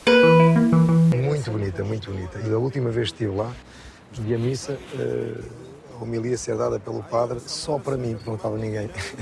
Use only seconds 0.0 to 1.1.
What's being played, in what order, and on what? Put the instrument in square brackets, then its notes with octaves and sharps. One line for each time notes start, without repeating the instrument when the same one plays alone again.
[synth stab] A#3 [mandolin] B4
[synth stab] E3
E4
A#3
E3
E3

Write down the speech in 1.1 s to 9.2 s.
de Muito bonita, muito bonita. E da última vez que estive lá, vi a missa, eh, a homilia ser dada pelo padre só para mim, porque não estava ninguém.